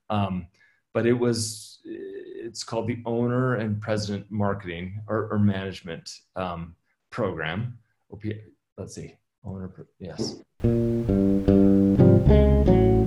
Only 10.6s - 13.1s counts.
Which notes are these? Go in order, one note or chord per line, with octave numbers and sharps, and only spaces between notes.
A#2
G2
G2
G#2 C3 F3 G3
C#2 C3 D#3 G#3
A1 F#3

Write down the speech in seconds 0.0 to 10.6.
Um, but it was, it's called the Owner and President Marketing or, or Management um, Program. OP, let's see, Owner, yes